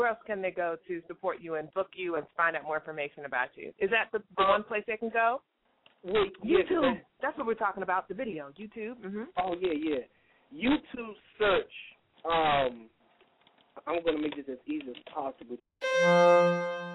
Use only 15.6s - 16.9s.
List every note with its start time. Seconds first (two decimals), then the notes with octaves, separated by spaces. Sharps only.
15.82 C5
15.97 F3